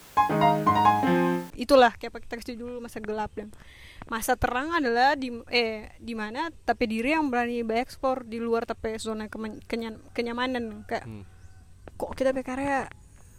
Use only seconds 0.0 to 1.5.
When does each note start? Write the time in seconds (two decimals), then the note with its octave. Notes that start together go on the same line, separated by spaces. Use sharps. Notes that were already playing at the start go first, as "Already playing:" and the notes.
0.17 G#5 C6
0.29 D#3 G#3 D#4
0.41 F5 A#5
0.66 G#2 C6
0.75 A#5
0.85 G#5 C6
1.03 F3 C4